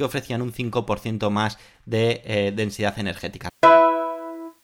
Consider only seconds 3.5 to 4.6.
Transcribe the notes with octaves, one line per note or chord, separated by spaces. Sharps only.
E4 B4 E5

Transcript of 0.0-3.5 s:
ofrecían un 5% más de densidad energética.